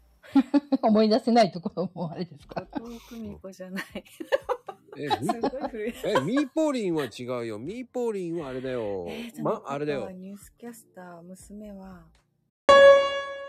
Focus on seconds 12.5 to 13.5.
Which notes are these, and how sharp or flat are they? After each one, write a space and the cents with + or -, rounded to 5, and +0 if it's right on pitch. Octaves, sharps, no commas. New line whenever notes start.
C#5 +5